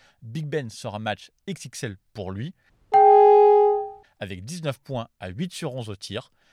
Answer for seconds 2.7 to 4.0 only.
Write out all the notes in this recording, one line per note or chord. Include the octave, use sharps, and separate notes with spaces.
G#4 G5